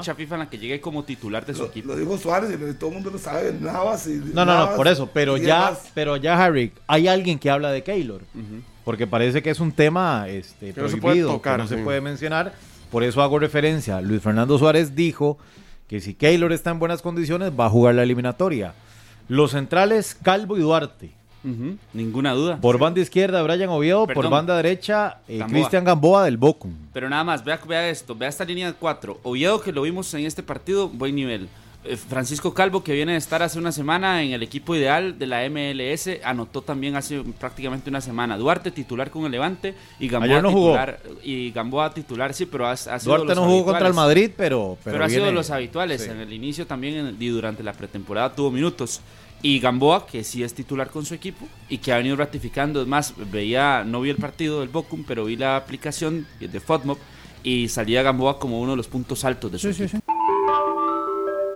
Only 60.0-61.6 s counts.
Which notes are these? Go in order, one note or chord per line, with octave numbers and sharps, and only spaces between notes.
E4 A5
B5
G4 A5
D5 D6
E4
E4 E6
G4
D5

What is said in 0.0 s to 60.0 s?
fecha FIFA en la que llegue como titular de su Lo, equipo. lo dijo Suárez y todo el mundo lo sabe, Navas y No, no, no, por eso, pero ya, demás. pero ya Harry, hay alguien que habla de Keylor, porque parece que es un tema este, Que no se prohibido, puede tocar, que no se puede mencionar, por eso hago referencia. Luis Fernando Suárez dijo que si Keylor está en buenas condiciones va a jugar la eliminatoria. Los centrales, Calvo y Duarte. Ninguna duda. Por banda izquierda, Brian Oviedo. Perdón. Por banda derecha, eh. Cristian Gamboa del Bocum. Pero nada más, vea, vea esto, vea esta línea de cuatro. Oviedo que lo vimos en este partido, buen nivel. Eh, Francisco Calvo que viene de estar hace una semana en el equipo ideal de la MLS, anotó también hace prácticamente una semana. Duarte titular con el Levante y Gamboa Ayer no jugó. titular y Gamboa titular sí, pero ha, ha sido Duarte los no jugó contra el. Madrid, pero. Pero, Pero, ha sido de los habituales. sí. En el inicio también en el- y durante la pretemporada tuvo minutos. Y Gamboa, que sí es titular con su equipo y que ha venido ratificando. Es más, veía, no vi el partido del Bocum, pero vi la aplicación de FODMOP y salía Gamboa como uno de los puntos altos de su Sí, sí, equipo.